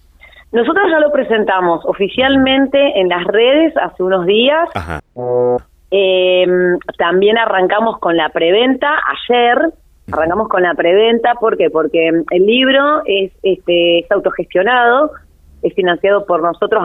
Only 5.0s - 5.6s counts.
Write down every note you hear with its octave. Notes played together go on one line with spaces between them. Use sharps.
B2